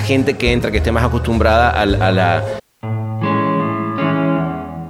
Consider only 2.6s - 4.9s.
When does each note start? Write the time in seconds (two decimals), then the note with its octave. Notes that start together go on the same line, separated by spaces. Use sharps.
2.83 A2
3.21 E3 G#3 C#4
3.59 A2
3.98 E3 G#3 C#4
4.36 E2